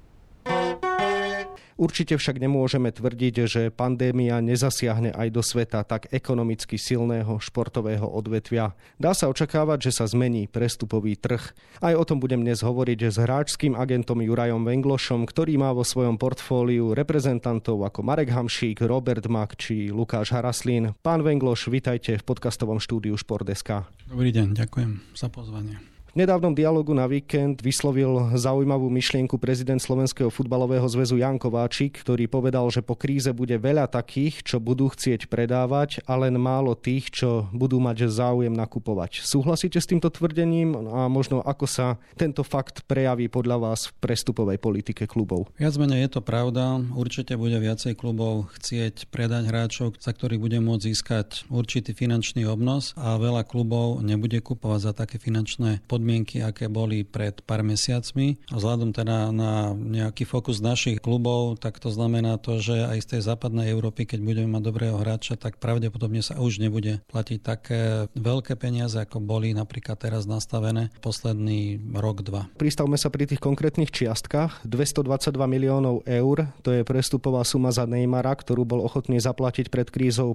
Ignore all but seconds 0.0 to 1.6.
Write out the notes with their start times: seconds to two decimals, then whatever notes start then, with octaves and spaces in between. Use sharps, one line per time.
0.46 F3 B3
0.83 F#4
0.99 G3